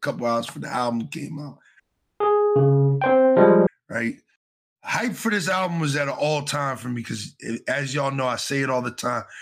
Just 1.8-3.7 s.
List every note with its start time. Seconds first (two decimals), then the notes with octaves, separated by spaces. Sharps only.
2.20 G#4
2.56 C#3
3.02 C4 C5 G5
3.37 F3 G3 G#3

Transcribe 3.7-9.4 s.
right? Hype for this album was at an all time for me because, as y'all know, I say it all the time.